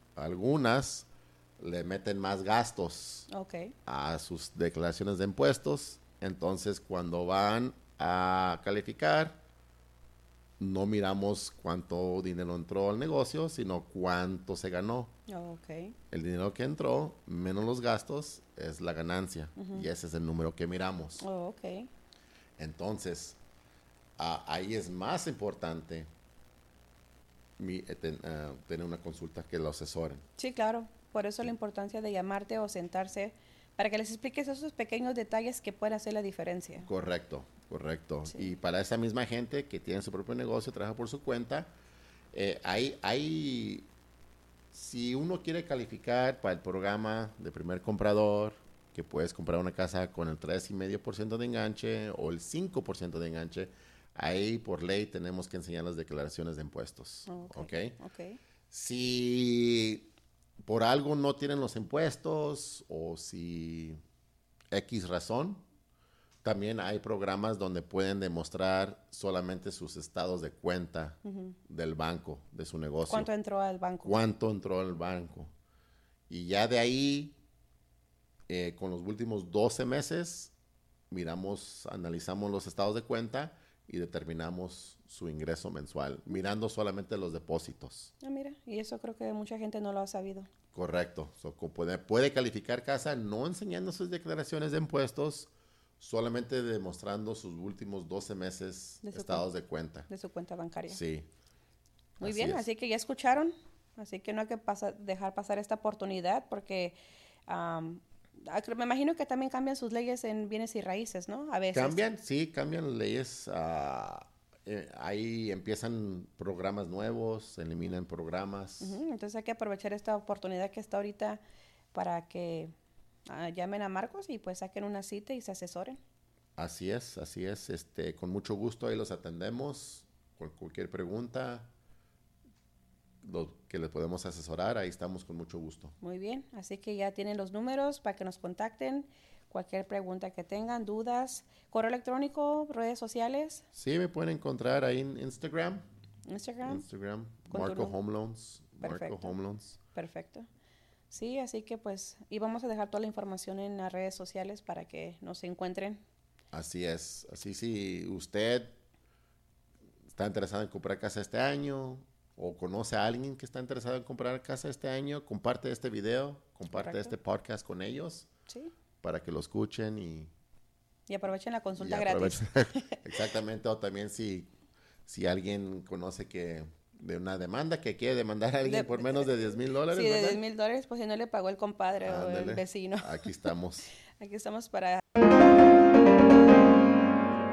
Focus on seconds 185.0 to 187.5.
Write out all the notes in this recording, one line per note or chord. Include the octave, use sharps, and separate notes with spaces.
A#3
F3 G#3
C4 D#4
C#4 F4
C#4 F4
A#3 C#4
G3 A#3
A#3 C#4
A#3 C#4
G#3 C4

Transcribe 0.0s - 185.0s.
algunas le meten más gastos a sus declaraciones de impuestos. Entonces, cuando van a calificar, no miramos cuánto dinero entró al negocio, sino cuánto se ganó. El dinero que entró, menos los gastos, es la ganancia. Y ese es el número que miramos. oh. Entonces, ah, ahí es más importante mi- eh, ten- ah, tener una consulta que lo asesoren. Sí, claro. Por eso la importancia de llamarte o sentarse para que les expliques esos pequeños detalles que pueden hacer la diferencia. Correcto, correcto. Sí. Y para esa misma gente que tiene su propio negocio, trabaja por su cuenta, eh, hay, hay, si uno quiere calificar para el programa de primer comprador, que puedes comprar una casa con el 3,5% de enganche o el 5% de enganche, ahí por ley tenemos que enseñar las declaraciones de impuestos. Si por algo no tienen los impuestos o si X razón, también hay programas donde pueden demostrar solamente sus estados de cuenta del banco, de su negocio. ¿Cuánto entró al banco? ¿Cuánto entró al banco? Y ya de ahí, eh, con los últimos 12 meses, miramos, analizamos los estados de cuenta y determinamos su ingreso mensual, mirando solamente los depósitos. Ah, mira, y eso creo que mucha gente no lo ha sabido. Correcto. So, puede, puede calificar casa no enseñando sus declaraciones de impuestos, solamente demostrando sus últimos 12 meses De estados de cuenta. de su cuenta bancaria. Sí. Muy así bien, es. así que ya escucharon, así que no hay que dejar pasar esta oportunidad porque ah, me imagino que también cambian sus leyes en bienes y raíces, ¿no? A veces. Cambian, sí, cambian las leyes. ah, eh, ahí empiezan programas nuevos, se eliminan programas. Entonces hay que aprovechar esta oportunidad que está ahorita para que ah, llamen a Marcos y pues saquen una cita y se asesoren. Así es, así es. Este, con mucho gusto ahí los atendemos. Con cualquier pregunta lo que les podemos asesorar, ahí estamos con mucho gusto. Muy bien, así que ya tienen los números para que nos contacten. Cualquier pregunta que tengan, dudas, correo electrónico, redes sociales, Sí, me pueden encontrar ahí en Instagram. Instagram. Instagram, Marco Home Loans. Marco Perfecto. Home Loans. Perfecto. Sí, así que pues, y vamos a dejar toda la información en las redes sociales para que nos encuentren. Así es. Así si usted está interesado en comprar casa este año o conoce a alguien que está interesado en comprar casa este año, comparte este video, comparte Correcto. este podcast con ellos Sí. Para que lo escuchen y, Y aprovechen la consulta gratis. Exactamente. O también si, si alguien conoce que de una demanda que quiere demandar a alguien De- por menos de 10 mil dólares. Sí, de ¿verdad? 10 mil dólares, pues si no le pagó el compadre o el vecino. Aquí estamos. Aquí estamos para